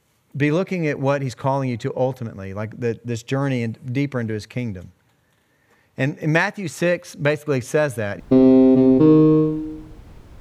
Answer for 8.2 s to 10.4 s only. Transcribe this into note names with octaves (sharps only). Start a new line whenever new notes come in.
C3
C3
D#3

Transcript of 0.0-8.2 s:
Be looking at what he's calling you to ultimately, like the, this journey in, deeper into his kingdom. And, and Matthew 6 basically says that.